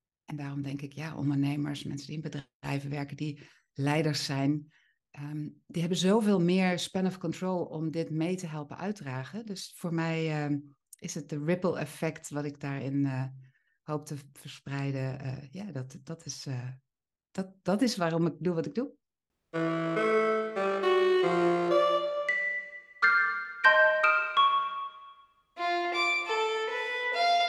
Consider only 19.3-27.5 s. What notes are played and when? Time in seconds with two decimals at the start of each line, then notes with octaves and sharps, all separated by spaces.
19.54 E3
19.96 A3
20.56 G3
20.83 F#4
21.23 F3
21.71 D5
22.29 B6
23.02 D6 F6 G6 A6 C7
23.64 D#5 A5 C6 G6 A#6 D7
24.03 D#6 F6 D7 E7
24.37 C#6
25.58 F4
25.94 D6
26.26 A4
26.70 B4
27.13 F5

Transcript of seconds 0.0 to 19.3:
En daarom denk ik, ja, ondernemers, mensen die in bedrijven werken, die leiders zijn, um, die hebben zoveel meer span of control om dit mee te helpen uitdragen. Dus voor mij uh, is het de ripple effect wat ik daarin uh, hoop te verspreiden. Uh, ja, dat, dat, is, dat, dat is waarom ik doe wat ik doe.